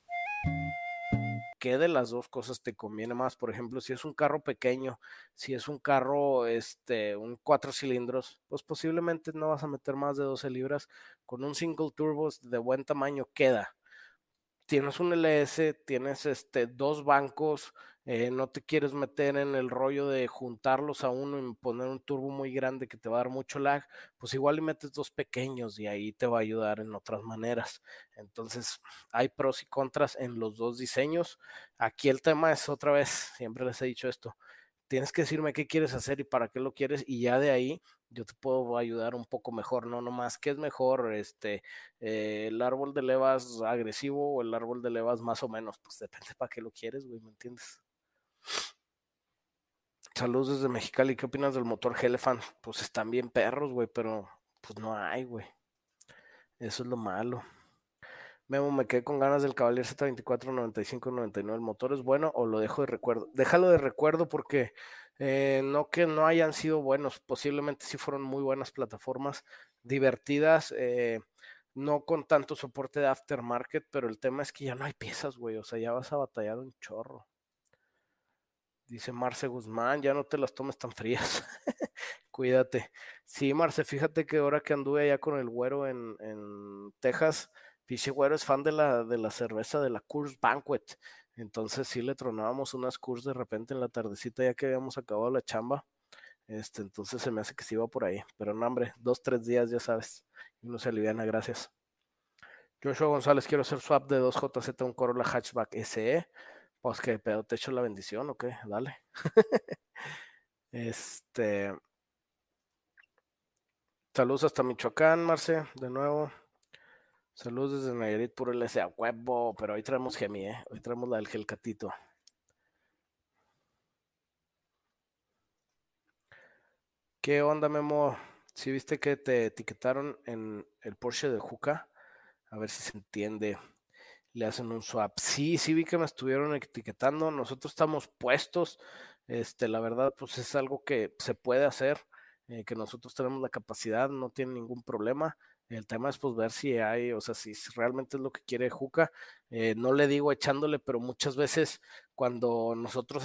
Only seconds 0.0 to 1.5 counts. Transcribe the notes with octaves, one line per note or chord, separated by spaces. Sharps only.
F5
G#5
F2 D#3 C#4 F5
A#2 G#3 C#4